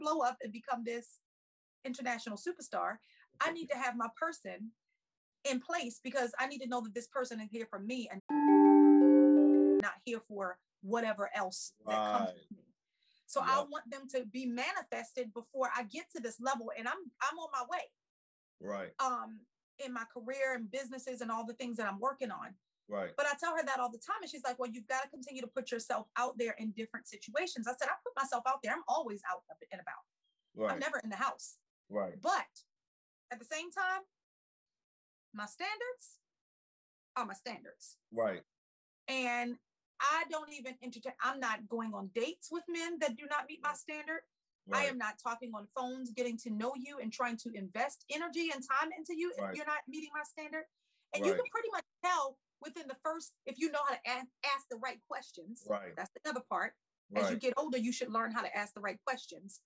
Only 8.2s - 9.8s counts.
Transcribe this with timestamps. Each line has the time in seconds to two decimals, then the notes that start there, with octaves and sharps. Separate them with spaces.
8.29 D4 A5
8.48 G4 G5
8.65 D4 G5
8.83 D4
9.00 G4 C5
9.18 D4
9.37 G4 D5
9.54 G4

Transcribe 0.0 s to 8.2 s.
blow up and become this international superstar, I need to have my person in place because I need to know that this person is here for me and